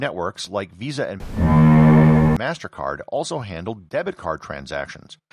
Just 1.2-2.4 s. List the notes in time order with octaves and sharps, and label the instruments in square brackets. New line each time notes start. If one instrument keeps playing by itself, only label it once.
[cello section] D#2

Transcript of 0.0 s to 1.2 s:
networks like Visa and